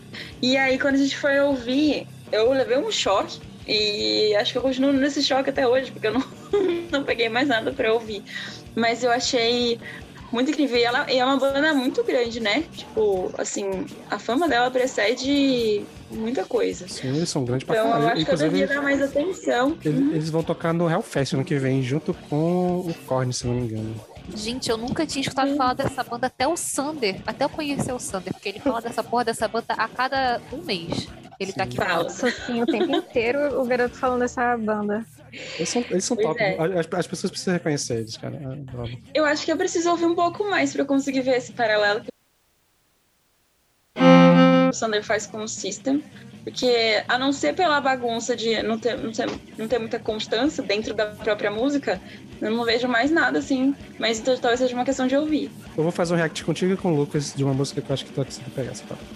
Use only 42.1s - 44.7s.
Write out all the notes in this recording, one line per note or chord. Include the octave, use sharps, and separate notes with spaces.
F3 C4
C4